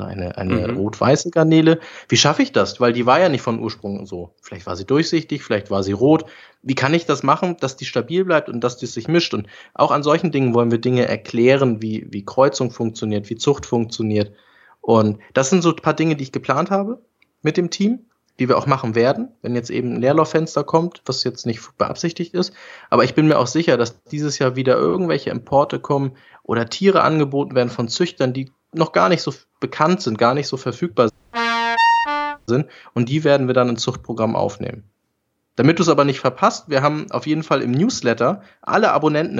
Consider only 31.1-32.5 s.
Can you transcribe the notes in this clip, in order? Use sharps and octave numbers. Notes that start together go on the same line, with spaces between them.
A#3
A#5
D4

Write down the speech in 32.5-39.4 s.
sind. Und die werden wir dann ins Zuchtprogramm aufnehmen. Damit du es aber nicht verpasst, wir haben auf jeden Fall im Newsletter alle Abonnenten